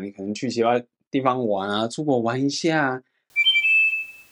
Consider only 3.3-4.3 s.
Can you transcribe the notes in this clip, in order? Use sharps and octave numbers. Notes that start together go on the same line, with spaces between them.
D7
G7
D7
E7